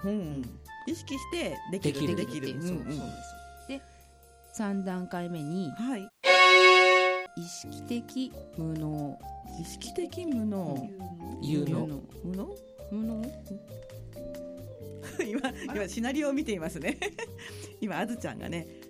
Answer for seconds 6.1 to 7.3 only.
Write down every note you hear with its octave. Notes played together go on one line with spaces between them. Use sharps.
F#4 C#5